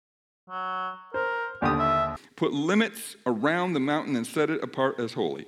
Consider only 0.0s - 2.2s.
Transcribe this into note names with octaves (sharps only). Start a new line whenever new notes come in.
F#3
A#4 C5
D#2 D3 G4 D#6
E5